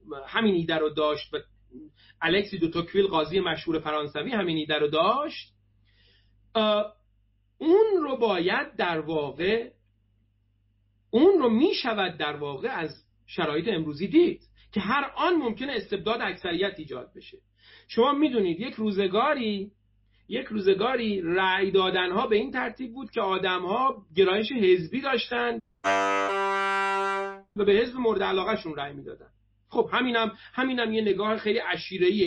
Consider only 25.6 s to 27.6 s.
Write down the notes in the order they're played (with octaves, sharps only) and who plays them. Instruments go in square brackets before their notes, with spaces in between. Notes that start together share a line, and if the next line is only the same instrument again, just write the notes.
[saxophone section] G2
G3